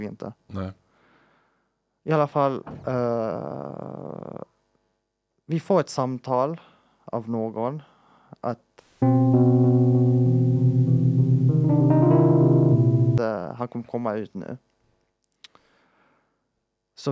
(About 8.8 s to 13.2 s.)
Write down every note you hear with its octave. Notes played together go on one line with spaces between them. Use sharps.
B2 C4
B2
B2
B2
E3
C3
E3
C3
D#3
D#4
D4
C3
D#4
F4
D#3 E4
C3
A#2